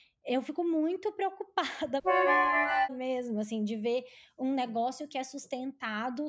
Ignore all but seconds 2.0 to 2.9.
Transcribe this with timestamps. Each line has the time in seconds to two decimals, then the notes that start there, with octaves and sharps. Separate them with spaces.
2.04 F4 F#4 C#5 D5
2.25 D4 D5 G#5 C6
2.51 D4 E5
2.66 G5 A5 B5 F#6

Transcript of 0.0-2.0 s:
eu fico muito preocupada